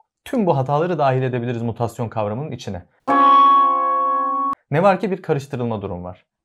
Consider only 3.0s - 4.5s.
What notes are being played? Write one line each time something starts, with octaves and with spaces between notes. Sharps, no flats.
C4 C#4 F4 C#5